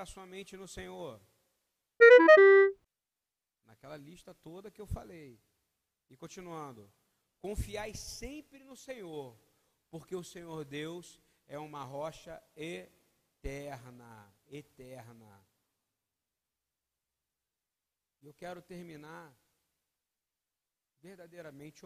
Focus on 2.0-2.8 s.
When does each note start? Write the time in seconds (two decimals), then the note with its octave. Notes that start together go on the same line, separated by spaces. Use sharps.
2.01 A#4
2.10 B4
2.19 E4
2.28 D#5
2.37 G4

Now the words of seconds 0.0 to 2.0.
a sua mente no Senhor?